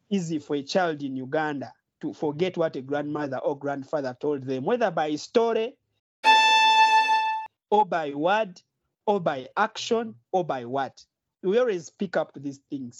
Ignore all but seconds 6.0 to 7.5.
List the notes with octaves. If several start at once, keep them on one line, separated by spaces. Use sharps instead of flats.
A5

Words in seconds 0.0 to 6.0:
easy for a child in Uganda to forget what a grandmother or grandfather told them, whether by story